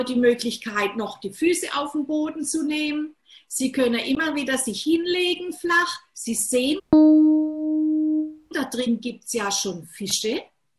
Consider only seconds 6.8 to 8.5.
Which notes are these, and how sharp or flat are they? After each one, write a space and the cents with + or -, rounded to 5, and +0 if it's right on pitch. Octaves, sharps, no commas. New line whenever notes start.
D#4 -15